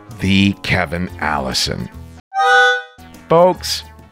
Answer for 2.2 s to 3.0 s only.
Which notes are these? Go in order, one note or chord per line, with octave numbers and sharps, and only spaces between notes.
B4 D#5 G5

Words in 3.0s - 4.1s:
Folks,